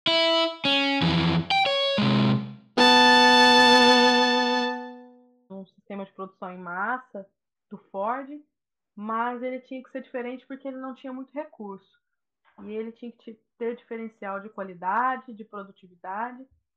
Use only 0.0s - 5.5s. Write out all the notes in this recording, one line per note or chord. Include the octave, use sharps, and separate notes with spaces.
E4
C#4
F2 E3
G5
C#5
C3 G#3
B3 A5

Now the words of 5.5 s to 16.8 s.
num sistema de produção em massa do Ford, mas ele tinha que ser diferente porque ele não tinha muito recurso. E ele tinha que ter diferencial de qualidade, de produtividade,